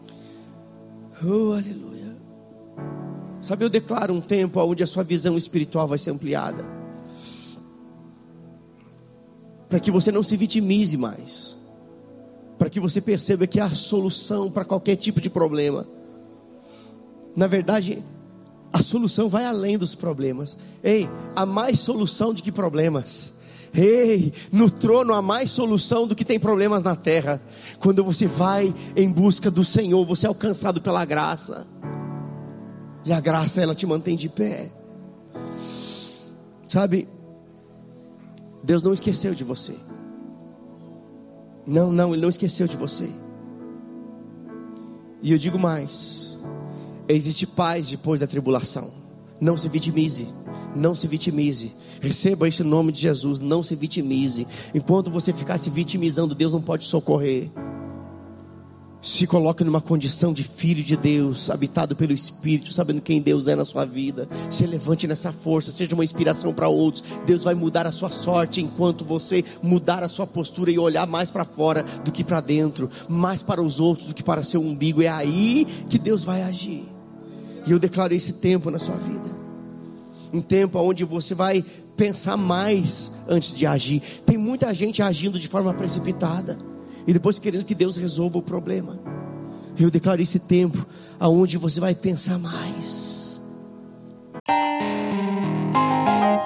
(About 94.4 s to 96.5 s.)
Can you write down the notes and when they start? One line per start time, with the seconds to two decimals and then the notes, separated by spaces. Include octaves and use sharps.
94.49 D4 G5 A#5
94.80 G#3
95.11 G3
95.44 D#3
95.75 C4 G#5 C6
95.91 G5 A#5
96.06 G#3 F5 G#5
96.22 D#5 G5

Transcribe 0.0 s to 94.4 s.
Oh, aleluia! Sabe, eu declaro um tempo onde a sua visão espiritual vai ser ampliada. Para que você não se vitimize mais para que você perceba que há solução para qualquer tipo de problema. Na verdade, a solução vai além dos problemas. Ei, há mais solução do que problemas. Ei, no trono há mais solução do que tem problemas na terra. Quando você vai em busca do Senhor, você é alcançado pela graça. E a graça ela te mantém de pé. Sabe? Deus não esqueceu de você. Não, não, Ele não esqueceu de você. E eu digo mais: existe paz depois da tribulação. Não se vitimize, não se vitimize. Receba esse nome de Jesus, não se vitimize. Enquanto você ficar se vitimizando, Deus não pode socorrer se coloque numa condição de filho de Deus, habitado pelo Espírito, sabendo quem Deus é na sua vida. Se levante nessa força, seja uma inspiração para outros. Deus vai mudar a sua sorte enquanto você mudar a sua postura e olhar mais para fora do que para dentro, mais para os outros do que para seu umbigo. É aí que Deus vai agir. E eu declaro esse tempo na sua vida. Um tempo onde você vai pensar mais antes de agir. Tem muita gente agindo de forma precipitada e depois querendo que Deus resolva o problema. Eu declaro esse tempo aonde você vai pensar mais